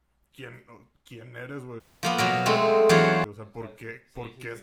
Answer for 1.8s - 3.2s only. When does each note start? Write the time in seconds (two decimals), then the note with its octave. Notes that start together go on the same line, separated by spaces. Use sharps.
2.03 F3 A#3 B3
2.18 B2 F#3 A#4
2.46 G#3 A3 C4
2.89 E2 F#3 D4 F4 C5 C#5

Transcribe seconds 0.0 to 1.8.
¿quién, quién eres, güey?